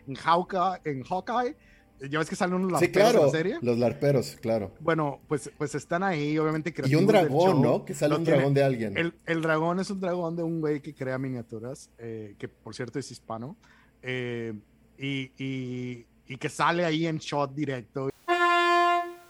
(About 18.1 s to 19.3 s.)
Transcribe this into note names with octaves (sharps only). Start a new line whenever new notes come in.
F4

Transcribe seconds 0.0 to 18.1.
En Hawkeye, en Hawkeye ya ves que salen unos Sí, larperos en claro, la serie. los larperos, claro. Bueno, pues, pues están ahí, obviamente Y un dragón. ¿no? Que sale un tiene- dragón de alguien. el, el dragón es un dragón de un güey que crea miniaturas, eh, que por cierto es hispano, eh, y, y- y que sale ahí en shot directo.